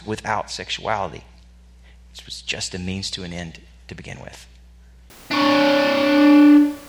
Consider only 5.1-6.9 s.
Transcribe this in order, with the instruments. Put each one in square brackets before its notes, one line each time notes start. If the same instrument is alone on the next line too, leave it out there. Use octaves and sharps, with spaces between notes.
[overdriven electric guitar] D4 C#5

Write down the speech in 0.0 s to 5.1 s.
without sexuality. Was just a means to an end to begin with.